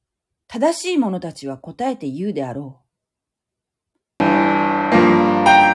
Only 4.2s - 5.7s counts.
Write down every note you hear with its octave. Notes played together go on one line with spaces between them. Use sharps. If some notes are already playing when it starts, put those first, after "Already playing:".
Already playing: G1 G2 E3 A5
G2 F3 A#3
G5 A#5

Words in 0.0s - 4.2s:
正しい者たちは答えて言うであろう。